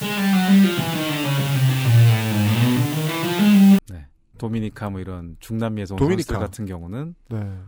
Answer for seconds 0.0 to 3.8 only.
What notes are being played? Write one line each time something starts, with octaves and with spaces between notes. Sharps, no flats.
G#3
G3
F#3
G3
F3
E3
D#3
D3
C#3
C#3
C3
C3
A#2
A2
G#2
A2
A#2
B2
D3
D#3
E3
F3
G#3
G3